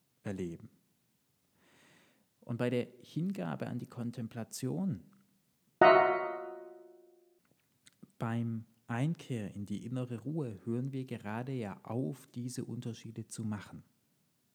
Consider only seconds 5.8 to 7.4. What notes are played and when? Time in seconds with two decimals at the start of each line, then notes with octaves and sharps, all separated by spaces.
5.81 F4 F#4 D#5 E5 F#5 A#5